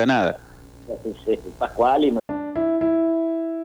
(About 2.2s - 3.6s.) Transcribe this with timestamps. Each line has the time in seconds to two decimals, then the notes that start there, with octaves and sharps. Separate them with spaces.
2.29 D4
2.56 E4
2.81 E4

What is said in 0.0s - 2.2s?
da nada. Sí, Pascual y me